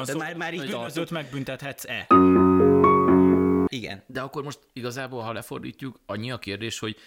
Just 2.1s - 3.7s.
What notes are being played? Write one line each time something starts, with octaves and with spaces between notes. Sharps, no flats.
F#2 D#6
F#2
C#3
F#2 C#6
F#2
F#2